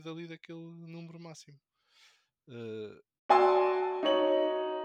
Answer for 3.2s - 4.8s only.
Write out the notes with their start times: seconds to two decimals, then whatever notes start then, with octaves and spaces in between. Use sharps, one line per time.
3.29 F#4 D5 G#5 A5 C6 E6
4.03 D#4 F#4 C#5 F#7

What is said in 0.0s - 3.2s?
dali daquele número máximo. Uh,